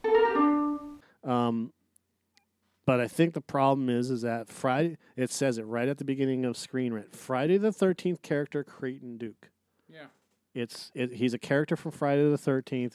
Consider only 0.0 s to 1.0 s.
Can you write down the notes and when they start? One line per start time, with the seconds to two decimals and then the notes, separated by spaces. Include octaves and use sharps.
0.04 A4
0.14 A#4
0.25 G4
0.35 D4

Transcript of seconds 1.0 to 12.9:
Um, but I think the problem is is that Friday it says it right at the beginning of Screen Rant. Friday the Thirteenth character Creighton Duke. Yeah. It's it, he's a character from Friday the Thirteenth.